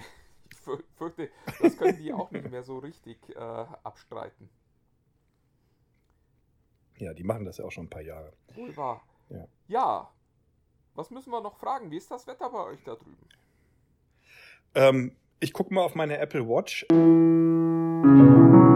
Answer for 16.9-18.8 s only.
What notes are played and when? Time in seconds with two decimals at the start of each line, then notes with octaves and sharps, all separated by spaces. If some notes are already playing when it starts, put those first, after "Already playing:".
Already playing: E3
18.03 C#3
18.20 B2
18.36 E3
18.53 F#3